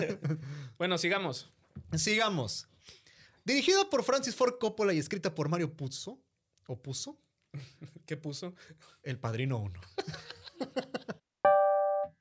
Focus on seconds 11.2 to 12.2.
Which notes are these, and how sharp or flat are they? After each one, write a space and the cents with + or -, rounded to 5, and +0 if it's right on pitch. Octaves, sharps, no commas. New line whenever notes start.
D5 +0 G5 +0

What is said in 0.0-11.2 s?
bueno, sigamos. Sigamos. Dirigida por Francis Ford Coppola y escrita por Mario Puzo. ¿O Puzo? ¿Qué puso? El Padrino 1.